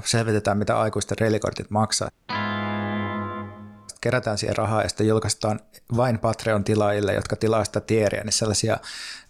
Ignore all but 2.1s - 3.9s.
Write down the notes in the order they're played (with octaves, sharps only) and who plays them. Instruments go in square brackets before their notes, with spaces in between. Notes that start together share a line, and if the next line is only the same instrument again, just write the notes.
[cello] G#2 [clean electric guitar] B3 E4 F4